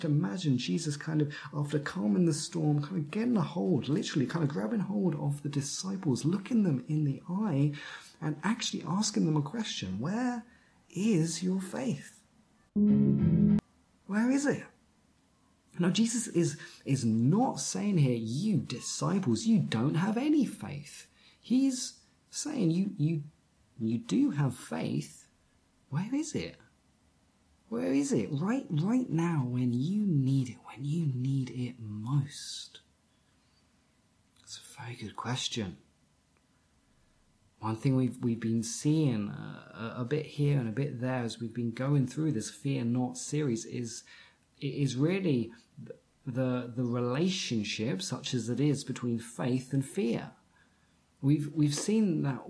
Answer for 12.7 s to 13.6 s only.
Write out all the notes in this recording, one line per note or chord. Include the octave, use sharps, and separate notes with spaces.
G#3
C#3
F3
E2
G#3